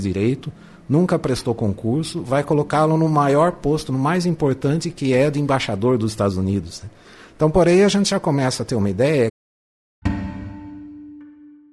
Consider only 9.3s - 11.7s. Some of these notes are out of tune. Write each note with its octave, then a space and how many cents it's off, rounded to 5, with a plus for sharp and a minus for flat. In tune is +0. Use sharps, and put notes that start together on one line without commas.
D4 +15